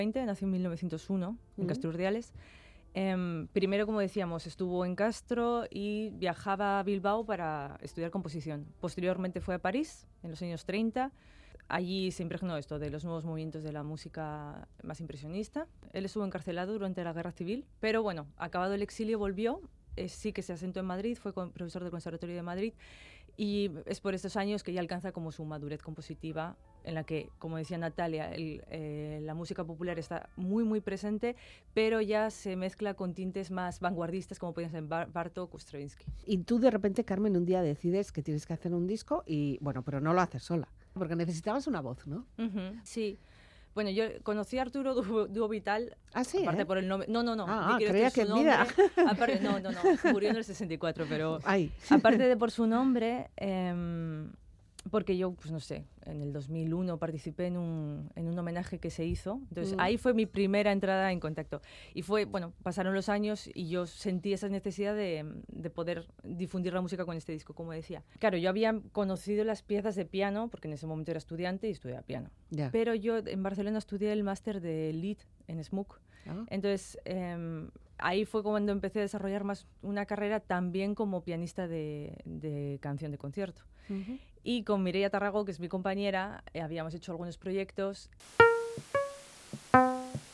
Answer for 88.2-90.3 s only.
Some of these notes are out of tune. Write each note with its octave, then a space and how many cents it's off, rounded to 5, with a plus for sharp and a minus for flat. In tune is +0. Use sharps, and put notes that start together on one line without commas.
A#4 -15
C#5 +20
C4 -40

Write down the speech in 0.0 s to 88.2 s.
XX, nació en 1901 en Castro Urdiales. Em, primero, como decíamos, estuvo en Castro y viajaba a Bilbao para estudiar composición. Posteriormente fue a París en los años 30. Allí se impregnó esto de los nuevos movimientos de la música más impresionista. Él estuvo encarcelado durante la Guerra Civil, pero bueno, acabado el exilio volvió eh, sí que se asentó en Madrid, fue profesor del Conservatorio de Madrid y es por estos años que ya alcanza como su madurez compositiva en la que, como decía Natalia, eh, la música popular está muy, muy presente, pero ya se mezcla con tintes más vanguardistas, como pueden ser Bartok o Stravinsky. Y tú de repente, Carmen, un día decides que tienes que hacer un disco y, bueno, pero no lo haces sola, porque necesitabas una voz, ¿no? Sí. Bueno, yo conocí a Arturo Duo Vital. Ah, sí. Aparte ¿eh? por el nombre. No, no, no. Ah, ah creía que mira. Aparte, no, no, no. Murió en el 64, pero. Ay. Aparte de por su nombre. Eh, porque yo, pues no sé, en el 2001 participé en un, en un homenaje que se hizo. Entonces mm. ahí fue mi primera entrada en contacto. Y fue, bueno, pasaron los años y yo sentí esa necesidad de, de poder difundir la música con este disco, como decía. Claro, yo había conocido las piezas de piano, porque en ese momento era estudiante y estudiaba piano. Pero yo en Barcelona estudié el máster de lead en SMUC. Ah. Entonces, eh, ahí fue cuando empecé a desarrollar más una carrera también como pianista de, de canción de concierto. Y con Mireia Tarrago, que es mi compañera, eh, habíamos hecho algunos proyectos